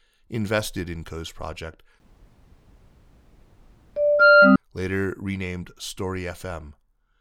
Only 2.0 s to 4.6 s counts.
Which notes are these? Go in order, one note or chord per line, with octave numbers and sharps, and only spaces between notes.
D5
D5 F6
G3 C4 D#6